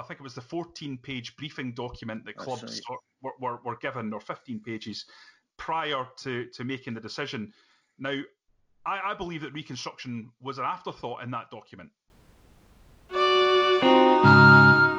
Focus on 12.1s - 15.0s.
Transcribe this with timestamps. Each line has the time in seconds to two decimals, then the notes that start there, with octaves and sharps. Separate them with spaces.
13.12 F#4 D5
13.82 C4 D#4 F4 F#4
14.24 G#2 C#3 F6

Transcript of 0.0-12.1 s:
I think it was the 14 page briefing document that clubs right. were, were, were, given, or 15 pages, prior to, to making the decision. Now, I, I believe that reconstruction was an afterthought in that document.